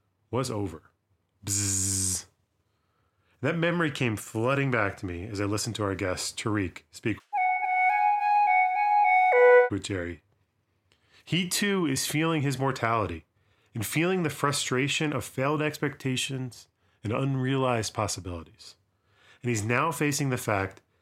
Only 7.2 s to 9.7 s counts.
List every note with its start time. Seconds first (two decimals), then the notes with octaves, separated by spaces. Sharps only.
7.33 G#5
7.38 F#5
7.61 G#5
7.65 F#5
7.90 G#5
8.19 G#5
8.47 F#5
8.76 G#5
9.04 F#5
9.32 B4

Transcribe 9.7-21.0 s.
with Jerry. He too is feeling his mortality and feeling the frustration of failed expectations and unrealized possibilities. And he's now facing the fact